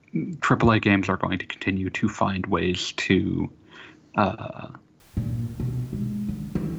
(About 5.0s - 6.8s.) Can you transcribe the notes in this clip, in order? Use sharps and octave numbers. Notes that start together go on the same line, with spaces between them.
A#2
B2
G#3
D3
E3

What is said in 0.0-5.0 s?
AAA games are going to continue to find ways to uh,